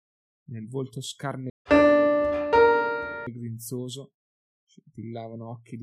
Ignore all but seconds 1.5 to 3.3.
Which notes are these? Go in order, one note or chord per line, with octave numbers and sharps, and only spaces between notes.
D4
A#4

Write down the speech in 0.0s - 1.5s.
Nel volto scarno